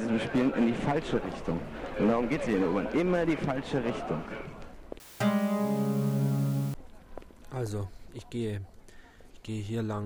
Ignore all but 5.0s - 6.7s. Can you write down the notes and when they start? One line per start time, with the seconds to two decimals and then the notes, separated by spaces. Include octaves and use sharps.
5.20 G3 G#3
5.60 C#3